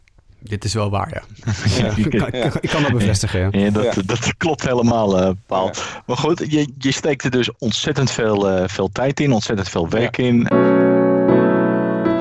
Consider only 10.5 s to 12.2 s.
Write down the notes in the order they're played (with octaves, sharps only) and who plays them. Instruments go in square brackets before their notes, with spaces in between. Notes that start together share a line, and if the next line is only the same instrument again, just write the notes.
[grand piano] B2 F#3 A3 C#4
B2 F#3 A3 E4
E4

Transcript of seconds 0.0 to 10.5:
Dit is wel waar, ja. ik, kan, ik, kan dat bevestigen, ja. dat, dat, klopt helemaal, uh, Paul. Maar goed, je, je steekt er dus ontzettend veel, uh, veel tijd in, ontzettend veel werk in.